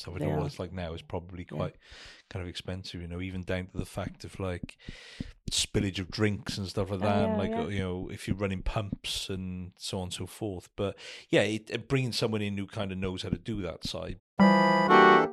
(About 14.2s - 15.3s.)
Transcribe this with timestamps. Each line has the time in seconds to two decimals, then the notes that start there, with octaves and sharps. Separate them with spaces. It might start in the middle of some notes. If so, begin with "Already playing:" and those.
14.40 E3 F3 G3 B5
14.89 E3 A#3 D4 F#4 G4 A4